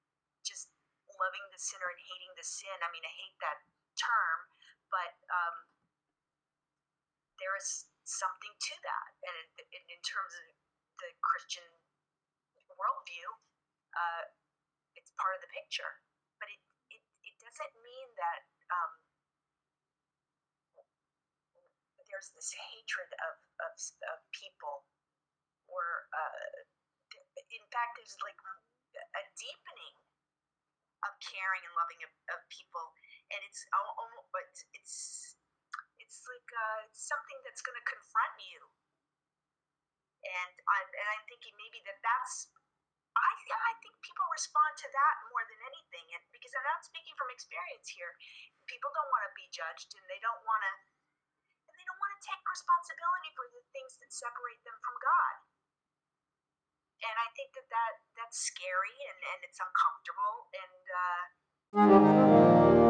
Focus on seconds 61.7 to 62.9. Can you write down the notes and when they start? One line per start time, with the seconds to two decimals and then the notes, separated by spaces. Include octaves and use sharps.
61.75 G#2 G#3 G#4
61.88 G3 G4
62.01 D#3 D#4
62.15 C3 C4
62.28 A#2 F3 A#3
62.55 D#2